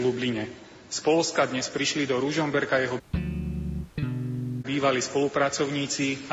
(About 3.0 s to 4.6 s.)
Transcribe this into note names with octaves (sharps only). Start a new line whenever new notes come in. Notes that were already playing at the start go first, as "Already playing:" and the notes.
D2 F3 F#3
B2 D3